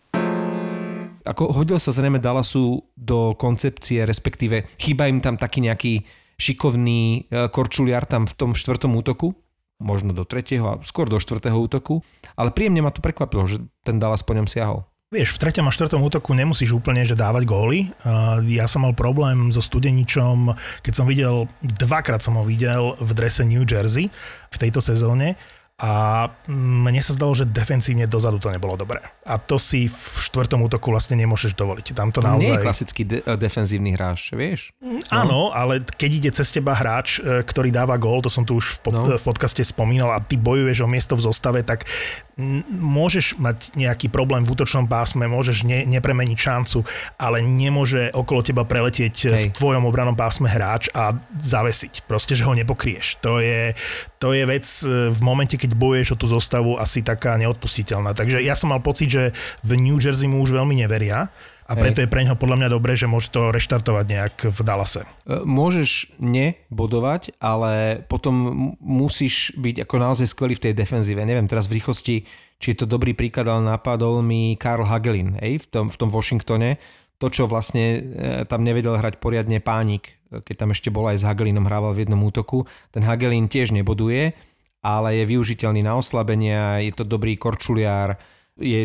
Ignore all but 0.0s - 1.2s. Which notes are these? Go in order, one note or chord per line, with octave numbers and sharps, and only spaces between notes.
F3 F#3 G#3 A3